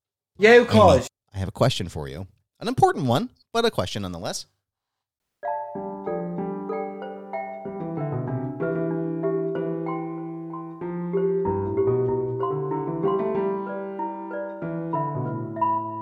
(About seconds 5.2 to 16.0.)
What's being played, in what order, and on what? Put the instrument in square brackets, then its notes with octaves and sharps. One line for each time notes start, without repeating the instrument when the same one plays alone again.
[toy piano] D5 F5 A5
[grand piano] G3 [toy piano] D4
[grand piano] F3 [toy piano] A4 D5 G5
[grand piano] G3 [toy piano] D4
[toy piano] A4 D5 G5
C5
E5 G5
[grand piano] G3 [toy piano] C5
[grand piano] E3
[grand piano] D3 [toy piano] E5 G5
[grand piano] B2
[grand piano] C3 [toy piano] D4
[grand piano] E3 [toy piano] G4 B4 E5
[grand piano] E3
[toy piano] D4
G4 B4 E5
[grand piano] E3 [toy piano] C5
[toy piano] G5 C6
C5
G5 C6
[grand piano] F3 [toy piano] E4
[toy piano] G4 C5
[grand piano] G2 [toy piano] E4
[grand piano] A2
[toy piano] G4 C5
[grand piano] B2
[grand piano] B2 [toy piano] E4
[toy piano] G4 C5 F5 C6
[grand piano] D3
[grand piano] D3 [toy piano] E4
[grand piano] E3
[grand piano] G3 [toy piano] G4 C5 F5 C6
[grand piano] A3
[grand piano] G3 [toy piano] E4
[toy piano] B4 D5
E4
B4 D5
[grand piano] E3 [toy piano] B4
[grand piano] D3 [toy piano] E5 B5
[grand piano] B2
[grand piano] A2 [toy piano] B4
[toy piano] E5
B5